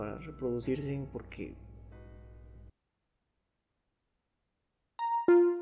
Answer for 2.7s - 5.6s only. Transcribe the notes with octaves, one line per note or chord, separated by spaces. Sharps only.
A#5
F4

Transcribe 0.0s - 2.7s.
reproducirse, porque,